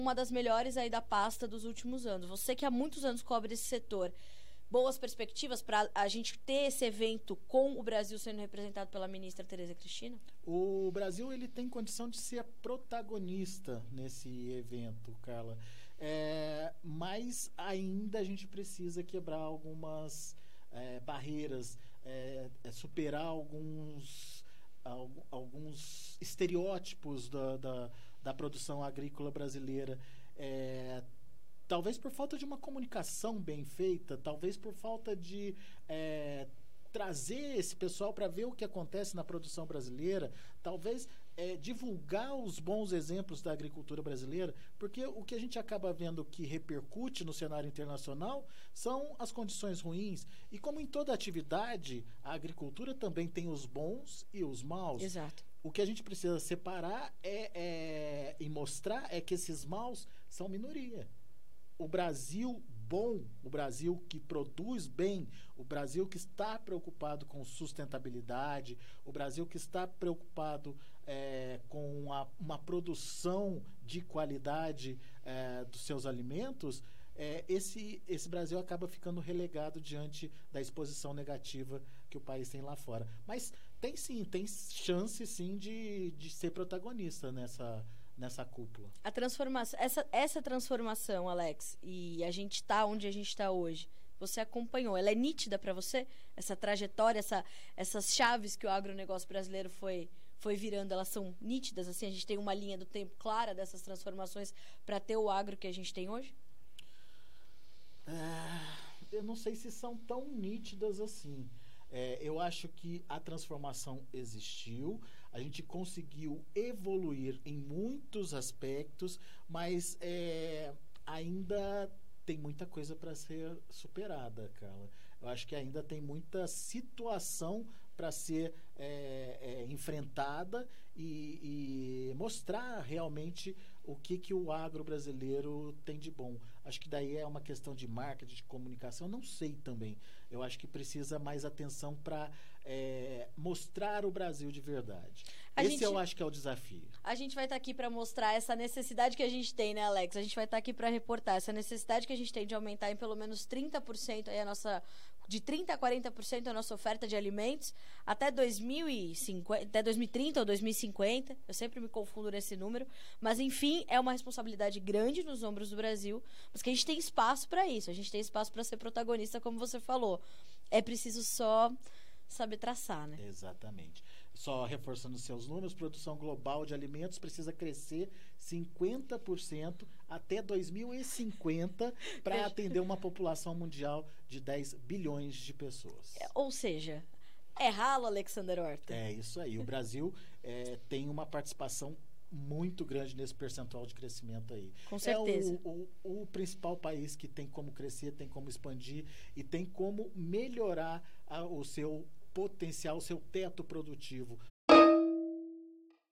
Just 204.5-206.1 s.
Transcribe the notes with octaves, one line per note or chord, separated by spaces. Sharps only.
E4 D#5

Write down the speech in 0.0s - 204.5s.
uma das melhores aí da pasta dos últimos anos. Você que há muitos anos cobre esse setor, boas perspectivas para a gente ter esse evento com o Brasil sendo representado pela ministra Tereza Cristina? O Brasil ele tem condição de ser protagonista nesse evento, Carla. É, mas ainda a gente precisa quebrar algumas é, barreiras, é, é superar alguns, alguns estereótipos da, da, da produção agrícola brasileira. É, talvez por falta de uma comunicação bem feita, talvez por falta de é, trazer esse pessoal para ver o que acontece na produção brasileira, talvez é, divulgar os bons exemplos da agricultura brasileira, porque o que a gente acaba vendo que repercute no cenário internacional são as condições ruins. E como em toda atividade, a agricultura também tem os bons e os maus. Exato. O que a gente precisa separar é, é, e mostrar é que esses maus são minoria o Brasil bom, o Brasil que produz bem, o Brasil que está preocupado com sustentabilidade, o Brasil que está preocupado é, com a, uma produção de qualidade é, dos seus alimentos, é, esse, esse Brasil acaba ficando relegado diante da exposição negativa que o país tem lá fora. Mas tem sim, tem chance sim de, de ser protagonista nessa nessa cúpula. A transformação, essa, essa transformação, Alex, e a gente está onde a gente está hoje. Você acompanhou? Ela é nítida para você? Essa trajetória, essa, essas chaves que o agronegócio brasileiro foi, foi virando, elas são nítidas? Assim, a gente tem uma linha do tempo clara dessas transformações para ter o agro que a gente tem hoje? É, eu não sei se são tão nítidas assim. É, eu acho que a transformação existiu, a gente conseguiu evoluir em muitos aspectos, mas é, ainda tem muita coisa para ser superada, Carla. Eu acho que ainda tem muita situação para ser é, é, enfrentada e, e, mostrar realmente o que, que o agro brasileiro tem de bom. Acho que daí é uma questão de marketing, de comunicação, não sei também. Eu acho que precisa mais atenção para é, mostrar o Brasil de verdade. A Esse gente, eu acho que é o desafio. A gente vai estar tá aqui para mostrar essa necessidade que a gente tem, né, Alex? A gente vai estar tá aqui para reportar essa necessidade que a gente tem de aumentar em pelo menos 30% aí a nossa de 30 a 40% a nossa oferta de alimentos até 2050, até 2030 ou 2050. Eu sempre me confundo nesse número, mas enfim, é uma responsabilidade grande nos ombros do Brasil, mas que a gente tem espaço para isso. A gente tem espaço para ser protagonista, como você falou. É preciso só saber traçar, né? Exatamente. Só reforçando seus números, produção global de alimentos precisa crescer 50% até 2050 para atender uma população mundial de 10 bilhões de pessoas. É, ou seja, é ralo, Alexander Horta. É isso aí. O Brasil é, tem uma participação muito grande nesse percentual de crescimento aí. Com certeza. É o, o, o, principal país que tem como crescer, tem como expandir e tem como melhorar a, o seu potencial, o seu teto produtivo.